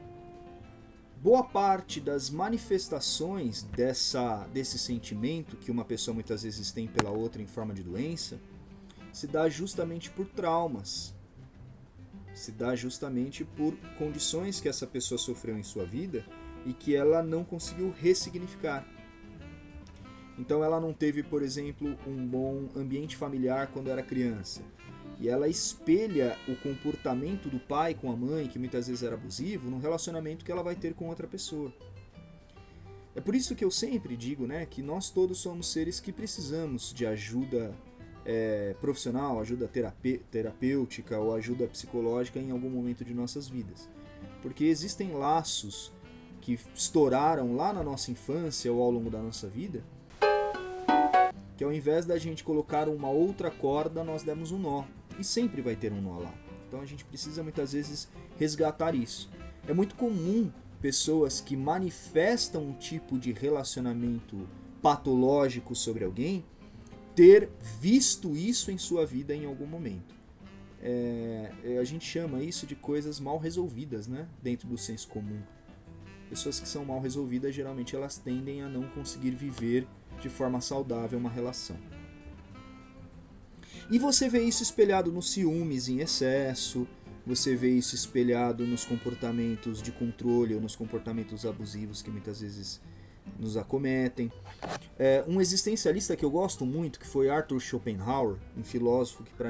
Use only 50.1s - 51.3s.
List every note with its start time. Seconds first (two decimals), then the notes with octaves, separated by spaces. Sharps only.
50.22 G#4 C5 D5 G#5
50.54 F#4
50.88 D4 D#4 F#4 B4
51.13 F#4 B4 C#5 F#5